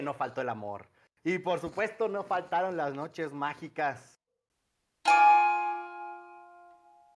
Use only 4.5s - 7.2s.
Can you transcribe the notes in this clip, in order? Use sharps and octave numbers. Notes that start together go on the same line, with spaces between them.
F4 G#5 D6